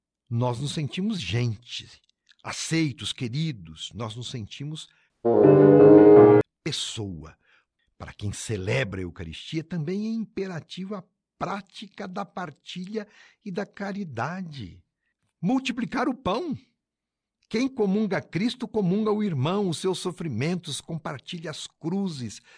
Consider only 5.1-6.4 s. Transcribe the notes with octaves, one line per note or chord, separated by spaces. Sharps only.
A#2
G#2
G2 D3
G#3
G#2 D#3
G#3
A#2